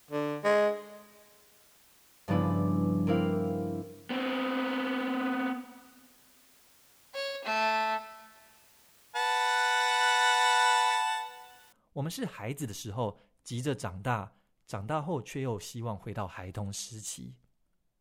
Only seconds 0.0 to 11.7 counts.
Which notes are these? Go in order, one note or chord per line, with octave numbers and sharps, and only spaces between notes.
D3
G#3
G2 C#3 F3 B3 D4 E4
A#3 C4 E4 F5
B3 C4
C#5
A3
B4 F#5 A5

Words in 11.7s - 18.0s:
我们是孩子的时候，急着长大，长大后却又希望回到孩童时期。